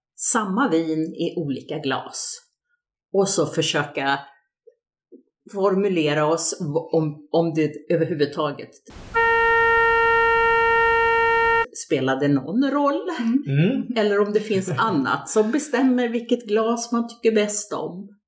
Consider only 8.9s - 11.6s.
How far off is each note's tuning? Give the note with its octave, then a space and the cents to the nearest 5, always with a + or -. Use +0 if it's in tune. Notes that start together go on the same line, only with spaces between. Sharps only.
A#4 -25